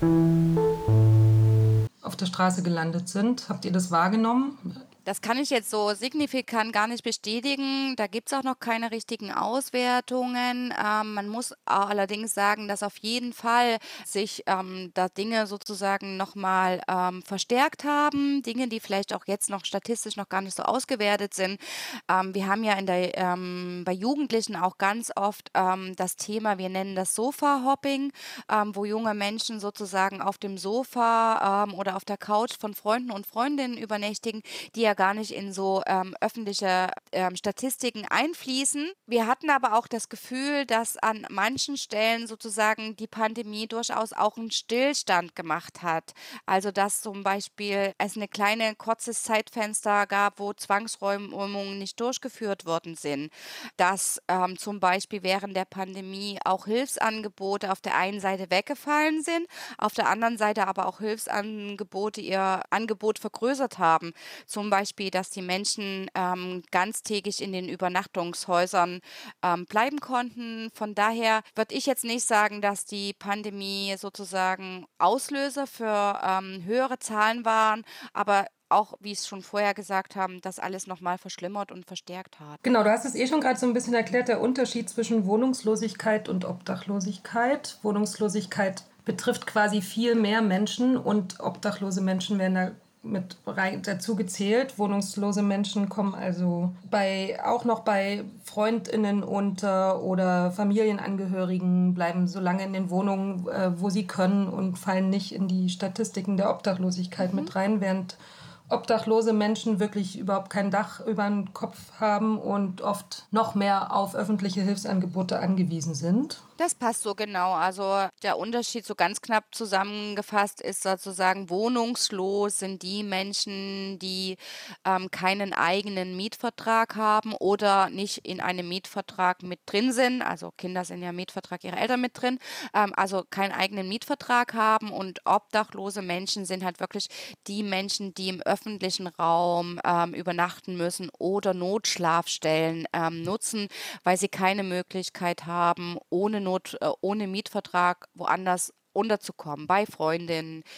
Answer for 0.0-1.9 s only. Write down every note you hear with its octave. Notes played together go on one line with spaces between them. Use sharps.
E3
A4
A2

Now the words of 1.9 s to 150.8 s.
auf der Straße gelandet sind. Habt ihr das wahrgenommen? Das kann ich jetzt so signifikant gar nicht bestätigen. Da gibt es auch noch keine richtigen Auswertungen. Ähm, man muss allerdings sagen, dass auf jeden Fall sich ähm, da Dinge sozusagen nochmal ähm, verstärkt haben. Dinge, die vielleicht auch jetzt noch statistisch noch gar nicht so ausgewertet sind. Ähm, wir haben ja in der, ähm, bei Jugendlichen auch ganz oft ähm, das Thema, wir nennen das Sofa-Hopping, wo junge Menschen sozusagen auf dem Sofa oder auf der Couch von Freunden und Freundinnen übernächtigen, die ja ja gar nicht in so ähm, öffentliche ähm, Statistiken einfließen. Wir hatten aber auch das Gefühl, dass an manchen Stellen sozusagen die Pandemie durchaus auch einen Stillstand gemacht hat. Also dass zum Beispiel es eine kleine kurzes Zeitfenster gab, wo Zwangsräumungen nicht durchgeführt worden sind. Dass ähm, zum Beispiel während der Pandemie auch Hilfsangebote auf der einen Seite weggefallen sind, auf der anderen Seite aber auch Hilfsangebote ihr Angebot vergrößert haben. Zum Beispiel Beispiel, dass die Menschen ähm, ganztägig in den Übernachtungshäusern ähm, bleiben konnten. Von daher würde ich jetzt nicht sagen, dass die Pandemie sozusagen Auslöser für ähm, höhere Zahlen waren, aber auch, wie es schon vorher gesagt haben, das alles nochmal verschlimmert und verstärkt hat. Genau, du hast es eh schon gerade so ein bisschen erklärt, der Unterschied zwischen Wohnungslosigkeit und Obdachlosigkeit. Wohnungslosigkeit betrifft quasi viel mehr Menschen und obdachlose Menschen werden da mit rein, dazu gezählt. Wohnungslose Menschen kommen also bei, auch noch bei FreundInnen unter oder Familienangehörigen, bleiben so lange in den Wohnungen, äh, wo sie können und fallen nicht in die Statistiken der Obdachlosigkeit mhm. mit rein, während obdachlose Menschen wirklich überhaupt kein Dach über den Kopf haben und oft noch mehr auf öffentliche Hilfsangebote angewiesen sind. Das passt so genau. Also der Unterschied so ganz knapp zusammengefasst ist sozusagen wohnungslos sind die Menschen, die ähm, keinen eigenen Mietvertrag haben oder nicht in einem Mietvertrag mit drin sind. Also Kinder sind ja Mietvertrag ihrer Eltern mit drin. Ähm, also keinen eigenen Mietvertrag haben und obdachlose Menschen sind halt wirklich die Menschen, die im öffentlichen Raum ähm, übernachten müssen oder Notschlafstellen ähm, nutzen, weil sie keine Möglichkeit haben, ohne Not Not, äh, ohne Mietvertrag woanders unterzukommen, bei Freundinnen,